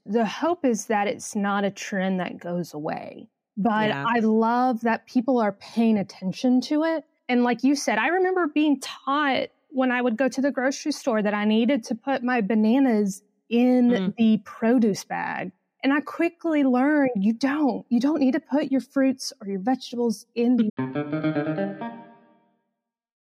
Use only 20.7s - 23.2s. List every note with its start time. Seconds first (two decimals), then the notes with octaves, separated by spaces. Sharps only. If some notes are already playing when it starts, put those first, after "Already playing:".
20.79 C3
20.95 D3
21.13 D#3
21.24 D#3
21.35 D3
21.46 D#3
21.58 G3
21.81 A#3